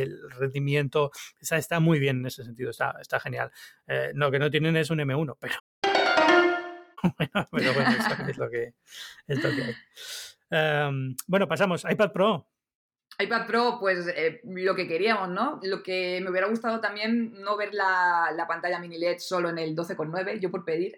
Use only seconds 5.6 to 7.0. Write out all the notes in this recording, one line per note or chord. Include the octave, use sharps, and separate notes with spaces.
G4
F#5
F5
D#4
F4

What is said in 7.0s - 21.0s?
bueno, pero bueno es lo que, es lo que hay. Em, bueno, pasamos. iPad Pro iPad Pro, pues eh, lo que queríamos, ¿no? Lo que me hubiera gustado también no ver la, pantalla mini LED solo en el 12,9, yo por pedir.